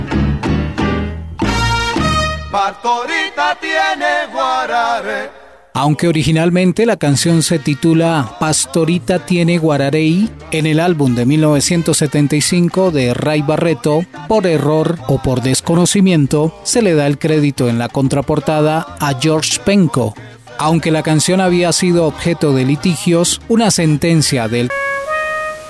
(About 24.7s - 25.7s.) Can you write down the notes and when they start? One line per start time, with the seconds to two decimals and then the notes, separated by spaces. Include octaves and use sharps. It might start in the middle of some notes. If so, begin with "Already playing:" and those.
Already playing: C#5
25.06 D#5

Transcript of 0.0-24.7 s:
tiene aunque originalmente la canción se titula Pastorita tiene Guararey, en el álbum de 1975 de Ray Barreto, por error o por desconocimiento, se le da el crédito en la contraportada a George Penco, aunque la canción había sido objeto de litigios, una sentencia del